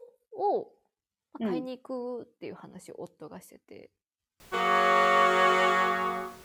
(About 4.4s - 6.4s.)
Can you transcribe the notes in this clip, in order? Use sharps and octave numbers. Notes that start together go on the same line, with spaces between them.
F#3 A#3 F#4 G#4 C#5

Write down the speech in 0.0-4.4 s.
壺をうん買いに行くっていう話を夫がしてて、